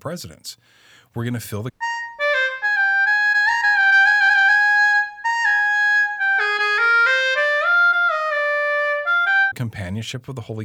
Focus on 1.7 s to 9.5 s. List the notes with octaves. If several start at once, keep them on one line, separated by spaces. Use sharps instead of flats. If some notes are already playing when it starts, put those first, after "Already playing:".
A#5
D5
C5
G#5
G5
G#5
G#5
A#5
G#5
G5
G5
G#5
G5
G#5
G5
G#5
A#5
G#5
G5
G#4
G#4
A#4
C5
D5
F5
F5
D#5
D5
F5
G5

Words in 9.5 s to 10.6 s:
companionship of the Holy